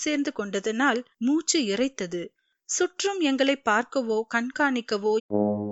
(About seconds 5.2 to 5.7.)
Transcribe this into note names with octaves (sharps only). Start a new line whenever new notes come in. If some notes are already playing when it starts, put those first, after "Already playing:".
G#2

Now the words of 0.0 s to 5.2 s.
சேர்ந்து கொண்டதனால் மூச்சு இறைத்தது. சுற்றும் எங்களை பார்க்கவோ கண்காணிக்கவோ